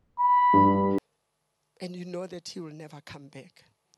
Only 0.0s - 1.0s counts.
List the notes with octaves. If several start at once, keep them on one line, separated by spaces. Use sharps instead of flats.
B5
G2